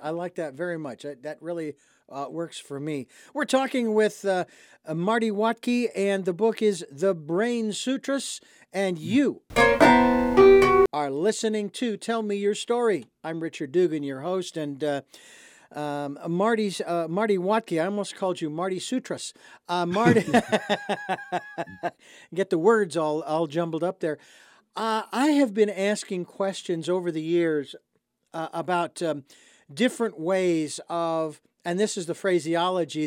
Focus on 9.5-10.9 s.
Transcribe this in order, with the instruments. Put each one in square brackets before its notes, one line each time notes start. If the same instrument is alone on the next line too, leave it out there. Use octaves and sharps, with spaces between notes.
[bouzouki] A#3 C#4 C5
[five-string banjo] B3 E4 [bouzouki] C5 A5 A#5
[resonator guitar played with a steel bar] G4
[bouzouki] F#4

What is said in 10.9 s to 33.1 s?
are listening to Tell Me Your Story. I'm Richard Dugan, your host, and uh, um, Marty's uh, Marty Wuttke. I almost called you Marty Sutras. Uh, Marty, get the words all all jumbled up there. Uh, I have been asking questions over the years uh, about um, different ways of and this is the phraseology